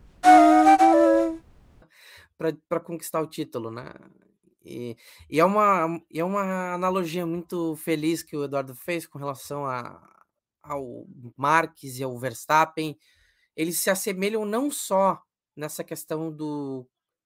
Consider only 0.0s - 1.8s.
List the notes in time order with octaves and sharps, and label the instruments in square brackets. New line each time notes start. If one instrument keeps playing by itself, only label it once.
[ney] D#4 [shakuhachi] F#5
[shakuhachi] F5
F#5
G5
[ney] E4 [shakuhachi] G5
[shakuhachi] D5
C#5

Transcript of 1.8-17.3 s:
para conquistar o título, né? E, e, é uma, é uma analogia muito feliz que o Eduardo fez com relação a, ao Marques e ao Verstappen. Eles se assemelham não só nessa questão do